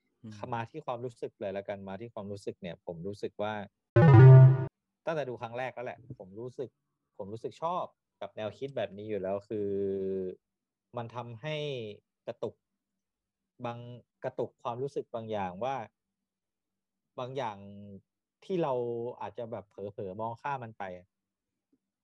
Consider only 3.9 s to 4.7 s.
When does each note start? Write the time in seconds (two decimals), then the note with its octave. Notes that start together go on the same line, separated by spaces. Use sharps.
3.96 A#2
4.02 E3
4.08 C#3
4.13 A2
4.19 C3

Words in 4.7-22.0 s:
ตั้งแต่ดูครั้งแรกแล้วแหละ ผมรู้สึกผมรู้สึกชอบกับแนวคิดแบบนี้อยู่แล้วคือมันทำให้กระตุกบางกระตุกความรู้สึกบางอย่างว่าบางอย่างที่เราอาจจะแบบเผลอๆมองข้ามมันไปอืมอืม